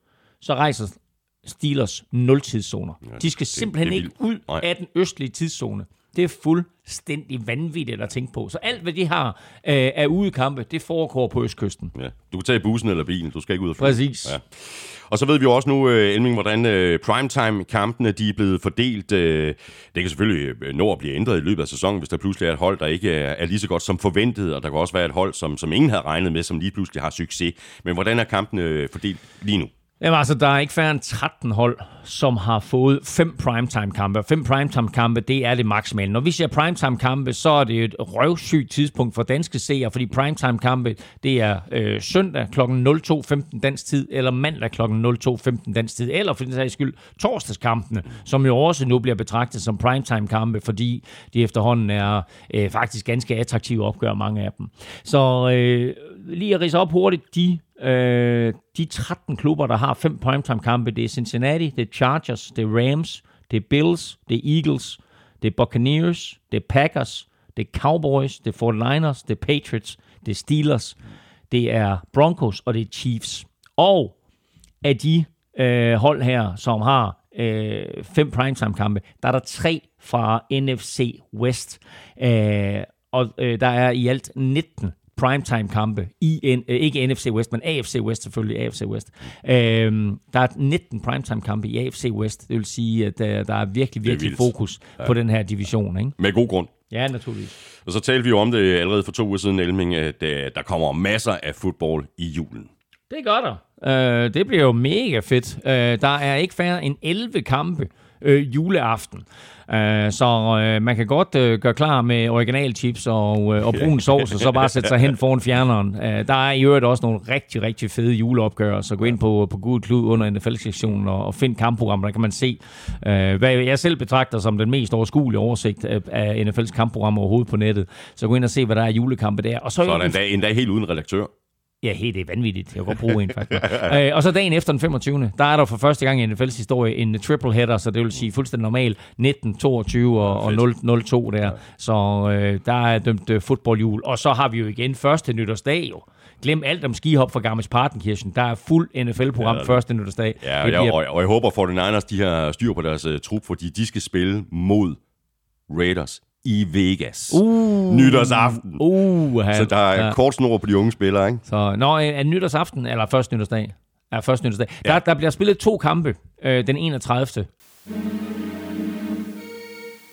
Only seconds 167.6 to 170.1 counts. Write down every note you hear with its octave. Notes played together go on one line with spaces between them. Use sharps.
F#2 G#3 A3 D#4
A#4 C#7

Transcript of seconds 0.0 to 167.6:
så rejser Steelers 0 tidszoner. De skal simpelthen det ikke ud Nej. af den østlige tidszone. Det er fuldstændig vanvittigt at tænke på. Så alt, hvad de har øh, af udekampe, det foregår på østkysten. Ja. Du kan tage bussen eller bilen, du skal ikke ud og flyve. Præcis. Ja. Og så ved vi jo også nu, øh, Elming, hvordan øh, primetime-kampene de er blevet fordelt. Øh, det kan selvfølgelig nå at blive ændret i løbet af sæsonen, hvis der pludselig er et hold, der ikke er, lige så godt som forventet, og der kan også være et hold, som, som ingen havde regnet med, som lige pludselig har succes. Men hvordan er kampene fordelt lige nu? Jamen altså, der er ikke færre end 13 hold, som har fået fem primetime-kampe. Fem primetime-kampe, det er det maksimale. Når vi siger primetime-kampe, så er det et røvsygt tidspunkt for danske seere, fordi primetime-kampe, det er øh, søndag kl. 02.15 dansk tid, eller mandag kl. 02.15 dansk tid, eller for den sags skyld torsdagskampene, som jo også nu bliver betragtet som primetime-kampe, fordi de efterhånden er øh, faktisk ganske attraktive opgør, mange af dem. Så øh, lige at rise op hurtigt, de Øh, de 13 klubber, der har fem primetime-kampe, det er Cincinnati, det er Chargers, det er Rams, det er Bills, det er Eagles, det er Buccaneers, det er Packers, det er Cowboys, det er 49ers, det er Patriots, det er Steelers, det er Broncos og det er Chiefs. Og af de øh, hold her, som har øh, fem primetime-kampe, der er der tre fra NFC West. Øh, og øh, der er i alt 19 primetime-kampe i, en, øh, ikke NFC West, men AFC West selvfølgelig, AFC West. Øhm, der er 19 primetime-kampe i AFC West, det vil sige, at der, der er virkelig, virkelig vildt. fokus ja. på den her division. Ikke? Med god grund. Ja, naturligvis. Og så talte vi jo om det allerede for to uger siden, Elming, at øh, der kommer masser af fodbold i julen. Det gør der. Øh, det bliver jo mega fedt. Øh, der er ikke færre end 11 kampe øh, juleaften. Øh, så øh, man kan godt øh, gøre klar med original chips og, øh, og brun sovs, og så bare sætte sig hen foran fjerneren. Øh, der er i øvrigt også nogle rigtig, rigtig fede juleopgør, så gå ind på, på Gud Klud under NFL-sektionen og, og find kampprogrammet. der kan man se, øh, hvad jeg selv betragter som den mest overskuelige oversigt af, af NFL's kampprogram overhovedet på nettet. Så gå ind og se, hvad der er julekampe der. Og så, Så er der endda, endda helt uden redaktør. Ja, helt det er vanvittigt. Jeg godt bruge en, faktisk. øh, og så dagen efter den 25. Der er der for første gang i NFL's historie en triple header, så det vil sige fuldstændig normal 19, 22 og, og 0, 02 der. Så øh, der er dømt øh, fodboldjul. Og så har vi jo igen første nytårsdag jo. Glem alt om skihop fra Garmisch Partenkirchen. Der er fuld NFL-program ja, første nytårsdag. Ja, og, jeg, bliver- og, og jeg håber for den Niners, de har styr på deres uh, trup, fordi de skal spille mod Raiders i Vegas. Uh, Nytårsaften. Uh, Så der er ja. kort snor på de unge spillere, ikke? Så, nå, er nytårsaften, eller første nytårsdag? Ja, første nytårsdag. Ja. Der, der bliver spillet to kampe øh, den 31.